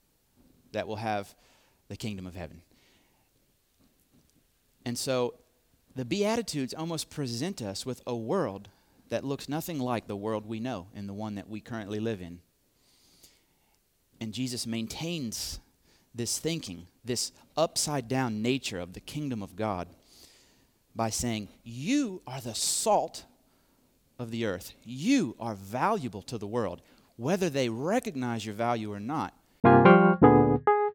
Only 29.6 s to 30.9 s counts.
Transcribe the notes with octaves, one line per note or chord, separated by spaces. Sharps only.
G2 C3 A#3 F4 G4 G#5
F3 G3 C5 G5 C#6 F6
D2 A#2 D3 B3 G#4
G#4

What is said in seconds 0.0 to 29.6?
that will have the kingdom of heaven. And so the Beatitudes almost present us with a world that looks nothing like the world we know and the one that we currently live in. And Jesus maintains this thinking, this upside down nature of the kingdom of God by saying, You are the salt of the earth. You are valuable to the world. Whether they recognize your value or not,